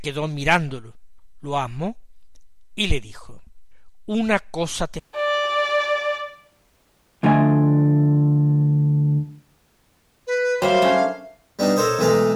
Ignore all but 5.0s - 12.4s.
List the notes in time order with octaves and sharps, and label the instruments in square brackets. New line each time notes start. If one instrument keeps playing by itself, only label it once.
[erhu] D5
[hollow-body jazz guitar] D2 D3 F3 A3 D#5 G#5
[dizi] B4
[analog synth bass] F#3 [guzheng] G3 A#3 E5 [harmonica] C5 [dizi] F5
[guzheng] A3 C#4 D4
[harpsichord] G3 B3 D4 D#4
A4 A#4 C5 C#5 D#5
B1 E3 G#3 A3 D#5 A#5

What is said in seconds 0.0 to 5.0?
quedó mirándolo, lo amó y le dijo, Una cosa te